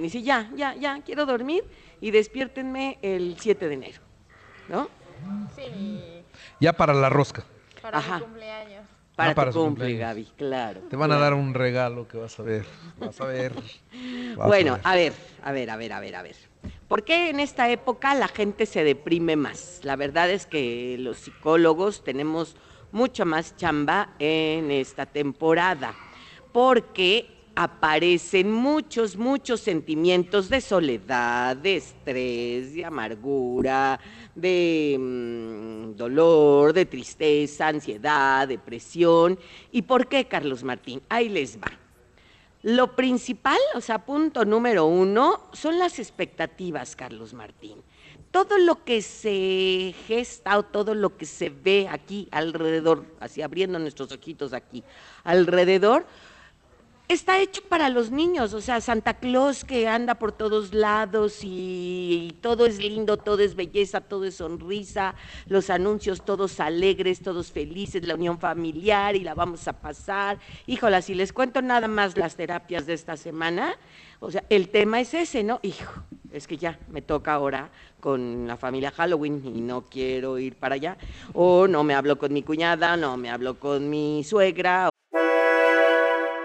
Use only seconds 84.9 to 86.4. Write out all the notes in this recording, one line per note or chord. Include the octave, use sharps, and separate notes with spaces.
E4 G4 B4 C#5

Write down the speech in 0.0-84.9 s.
dice, ya, ya, ya, quiero dormir y despiértenme el 7 de enero. ¿No? Sí, Ya para la rosca. para Ajá. mi cumpleaños. Para, Ah, para tu cumple, cumpleaños. Gaby, claro. Te van a dar un regalo que vas a ver. Vas a ver. vas Bueno, a ver. a ver, a ver, a ver, a ver, a ver. ¿Por qué en esta época la gente se deprime más? La verdad es que los psicólogos tenemos mucha más chamba en esta temporada, porque aparecen muchos, muchos sentimientos de soledad, de estrés, de amargura, de mm, dolor, de tristeza, ansiedad, depresión. ¿Y por qué, Carlos Martín? Ahí les va. Lo principal, o sea, punto número uno, son las expectativas, Carlos Martín. Todo lo que se gesta o todo lo que se ve aquí alrededor, así abriendo nuestros ojitos aquí, alrededor, está hecho para los niños, o sea, Santa Claus que anda por todos lados y, todo es lindo, todo es belleza, todo es sonrisa, los anuncios todos alegres, todos felices, la unión familiar y la vamos a pasar. Híjola, si les cuento nada más las terapias de esta semana, o sea, el tema es ese, ¿no? Hijo, es que ya me toca ahora con la familia Halloween y no quiero ir para allá. O no me hablo con mi cuñada, no me hablo con mi suegra,